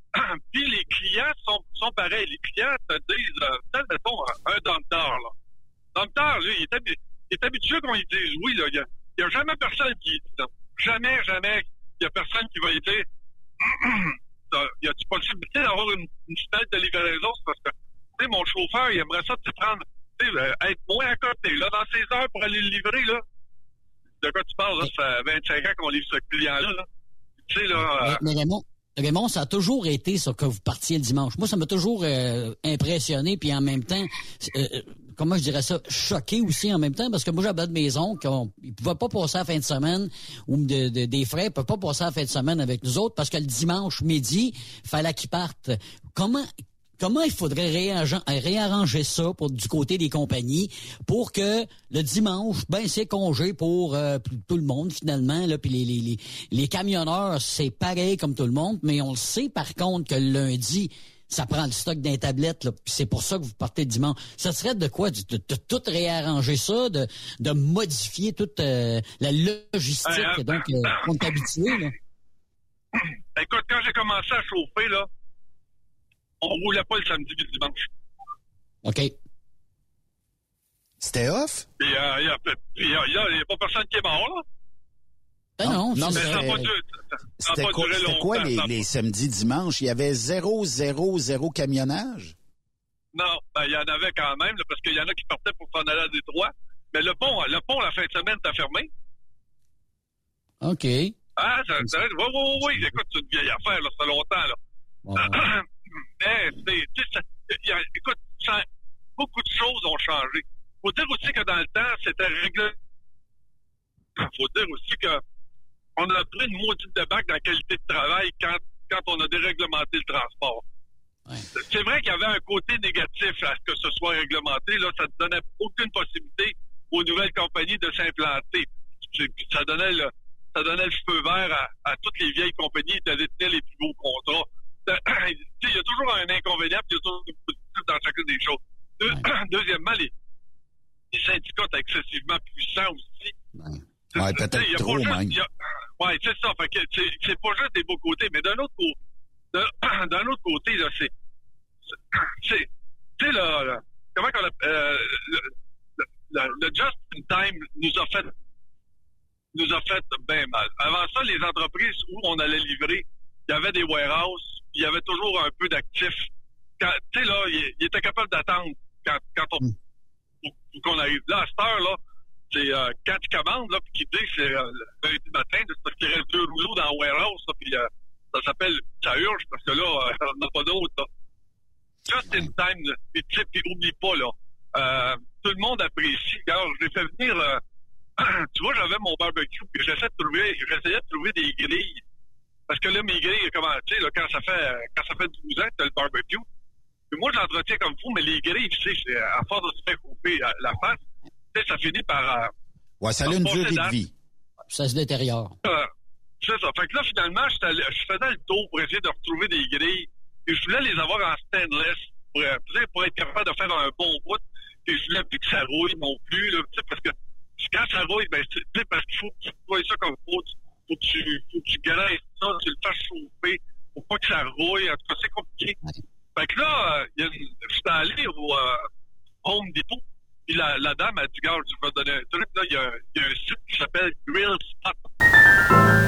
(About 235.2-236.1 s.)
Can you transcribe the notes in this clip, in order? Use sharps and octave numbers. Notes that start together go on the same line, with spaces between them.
A#6
A6
G6
F6
A2 E3 G3 C6 E6
G6